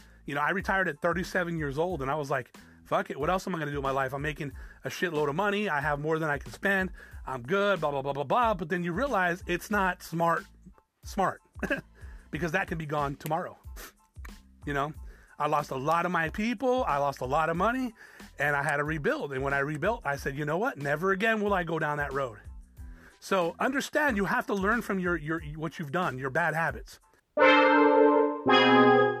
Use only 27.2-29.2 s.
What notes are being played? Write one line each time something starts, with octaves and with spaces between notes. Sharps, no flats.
D4 A4 A#4 C5
B2 C4 G#4 G#6